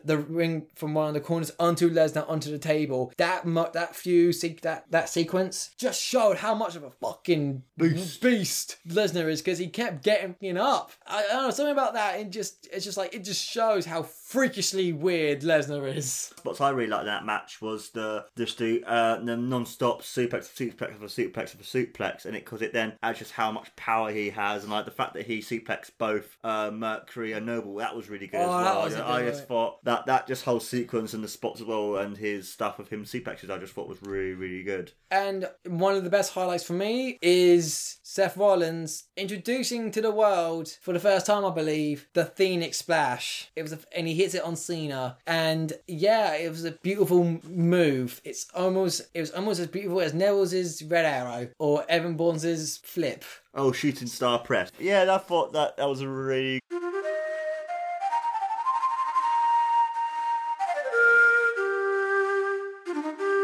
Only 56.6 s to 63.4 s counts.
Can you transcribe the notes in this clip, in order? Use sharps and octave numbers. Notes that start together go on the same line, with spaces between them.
F4
F4
G4
D#5
F5
G5
A#5
A#5
A5
G5
A5
A#5
C6
A#5
C6
A#5
C6
A#5
C6
A#5
A#5
G5
F5
D5
C5
A#4
G4
F4
D4
D#4
G4